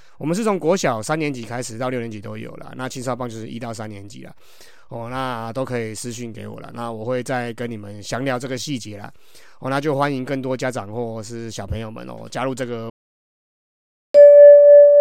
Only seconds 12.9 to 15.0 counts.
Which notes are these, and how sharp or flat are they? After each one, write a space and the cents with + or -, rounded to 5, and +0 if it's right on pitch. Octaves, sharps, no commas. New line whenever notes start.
D5 -25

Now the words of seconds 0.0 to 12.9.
我们是从国小三年级开始到六年级都有了。那青少棒就是一到三年级了。哦，那都可以私信给我了，那我会再跟你们详聊这个细节啦。哦，那就欢迎更多家长或是小朋友们哦加入这个。